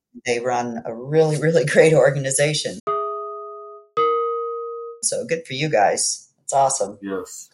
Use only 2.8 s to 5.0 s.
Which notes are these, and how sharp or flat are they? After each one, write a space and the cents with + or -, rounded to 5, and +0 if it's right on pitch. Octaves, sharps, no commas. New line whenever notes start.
G#4 +0 E5 +0 D#6 +0
A#4 +0 D#6 +15